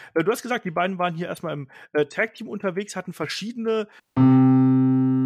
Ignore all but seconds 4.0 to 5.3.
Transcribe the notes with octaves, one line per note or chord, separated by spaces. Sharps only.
C3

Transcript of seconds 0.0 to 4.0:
Äh, du hast gesagt, die beiden waren hier erstmal im äh, Tag-Team unterwegs, hatten verschiedene